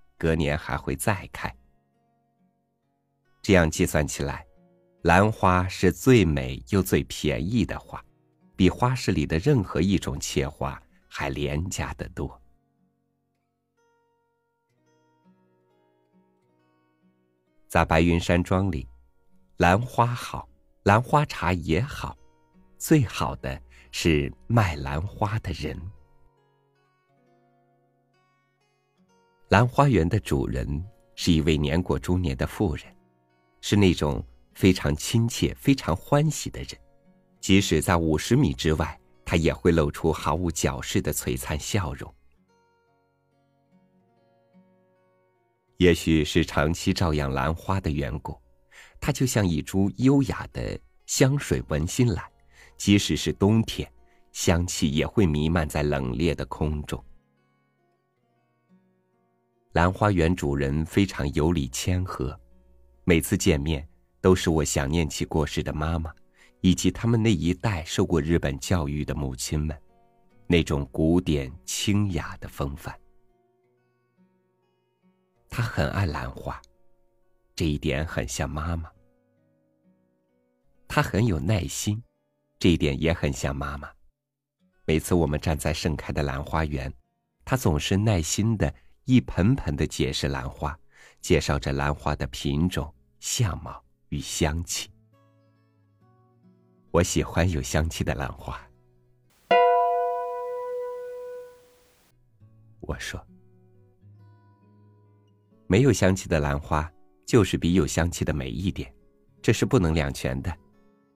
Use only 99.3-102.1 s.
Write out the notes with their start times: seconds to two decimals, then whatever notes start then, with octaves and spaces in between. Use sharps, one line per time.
99.51 B4 F5